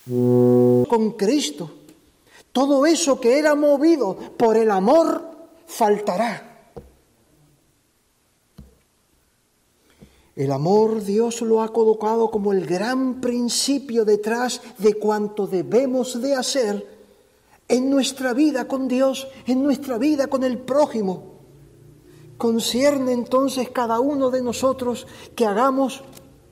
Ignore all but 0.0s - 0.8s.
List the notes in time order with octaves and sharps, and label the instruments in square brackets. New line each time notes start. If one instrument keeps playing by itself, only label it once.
[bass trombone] B2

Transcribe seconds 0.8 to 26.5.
con Cristo. Todo eso que era movido por el amor faltará. El amor Dios lo ha colocado como el gran principio detrás de cuanto debemos de hacer en nuestra vida con Dios, en nuestra vida con el prójimo. Concierne entonces cada uno de nosotros que hagamos